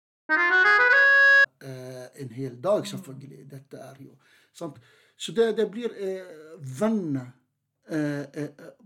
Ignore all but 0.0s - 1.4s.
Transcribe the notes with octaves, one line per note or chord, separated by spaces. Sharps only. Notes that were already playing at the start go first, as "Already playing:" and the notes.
D#4
F4
F#4
G#4
B4
B4
C#5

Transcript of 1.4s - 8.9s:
en hel dag, selvfølgelig. Dette er jo Sant? Så det, det blir eh, venner eh, eh,